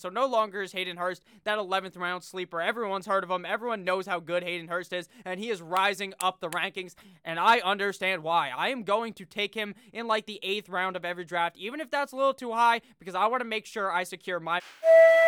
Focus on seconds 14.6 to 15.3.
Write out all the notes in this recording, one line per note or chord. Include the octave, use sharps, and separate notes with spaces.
E5